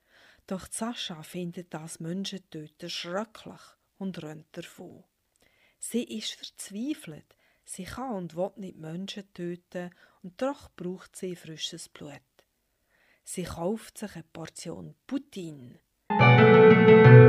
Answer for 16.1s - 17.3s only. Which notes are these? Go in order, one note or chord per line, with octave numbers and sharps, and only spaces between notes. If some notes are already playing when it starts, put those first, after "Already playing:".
Already playing: G#3 A5
B2 D5 F#5
A3
A3
A3
A3
B2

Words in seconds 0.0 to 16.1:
Doch Sascha findet das Menschentöten schrecklich und rennt davon. Sie ist verzweifelt. Sie kann und will nicht Menschen töten und doch braucht sie frisches Blut. Sie kauft sich eine Portion Poutine,